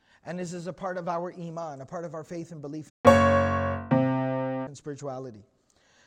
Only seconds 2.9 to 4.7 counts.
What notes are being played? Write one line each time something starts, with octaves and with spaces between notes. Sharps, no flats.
F#1 C#5
C3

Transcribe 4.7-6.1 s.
and spirituality.